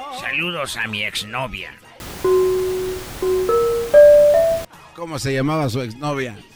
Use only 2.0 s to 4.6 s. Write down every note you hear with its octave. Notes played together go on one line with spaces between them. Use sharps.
F#4
F#4
A#4
D5
E5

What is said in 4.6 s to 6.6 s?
¿Cómo se llamaba su exnovia?